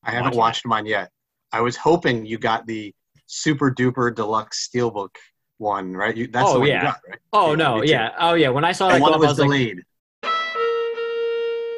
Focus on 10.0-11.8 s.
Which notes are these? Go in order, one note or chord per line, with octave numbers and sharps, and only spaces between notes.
E5
A#4
A#4